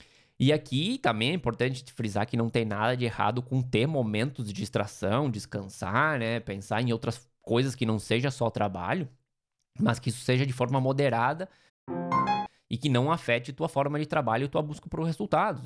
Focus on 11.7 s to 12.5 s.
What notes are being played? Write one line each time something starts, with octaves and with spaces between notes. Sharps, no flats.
C3 F3
C2 C6
G#5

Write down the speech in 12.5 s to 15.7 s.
e que não afete tua forma de trabalho e tua busca por resultados.